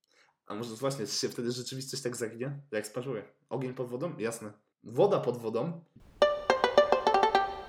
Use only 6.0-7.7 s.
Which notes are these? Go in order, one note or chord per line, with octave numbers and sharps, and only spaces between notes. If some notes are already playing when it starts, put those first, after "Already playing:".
D5
C5
B4
D5
C5
A4
G4
A4
G4